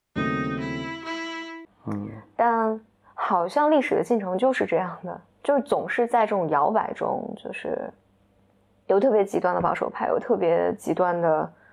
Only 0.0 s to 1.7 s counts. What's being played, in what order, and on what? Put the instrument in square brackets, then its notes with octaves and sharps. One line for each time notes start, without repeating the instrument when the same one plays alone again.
[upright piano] D#2 C#3 F#3 A3 C4 [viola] D#4
[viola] E4
E4